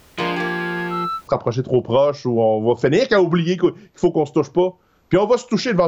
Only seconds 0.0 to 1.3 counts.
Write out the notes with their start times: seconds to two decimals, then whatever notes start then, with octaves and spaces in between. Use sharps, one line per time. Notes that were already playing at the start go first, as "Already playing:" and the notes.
0.18 F3 G#3 A#3 D4 C6
0.36 A#3 G4 G#6
0.90 E6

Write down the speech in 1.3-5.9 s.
rapprocher trop proche, ou on va finir qu'à oublier qu'il faut qu'on se touche pas. Puis on va se toucher devant